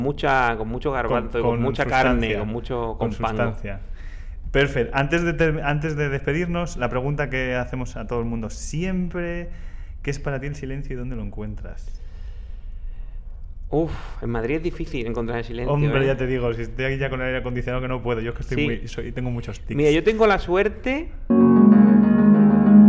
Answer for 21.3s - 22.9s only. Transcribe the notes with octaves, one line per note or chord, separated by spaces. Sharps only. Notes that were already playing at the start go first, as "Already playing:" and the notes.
Already playing: F#2 A#3 C#4
C#3
G#3
D#2
D#2
D#3
G#3
D#2
D#2
G#3